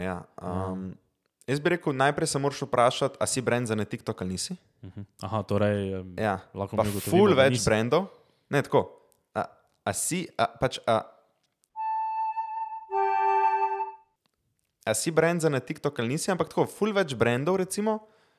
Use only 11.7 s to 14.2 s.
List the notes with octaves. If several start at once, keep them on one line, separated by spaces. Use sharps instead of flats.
A5
G4 A5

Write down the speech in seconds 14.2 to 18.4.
a si brand za na TikTok ali nisi, ampak tako, ful več brandov recimo,